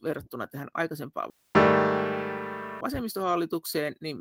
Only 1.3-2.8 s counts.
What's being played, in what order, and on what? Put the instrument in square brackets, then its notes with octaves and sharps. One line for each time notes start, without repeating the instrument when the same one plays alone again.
[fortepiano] G#2 D#3 G3 A3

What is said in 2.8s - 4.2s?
vasemmistohallitukseen, niin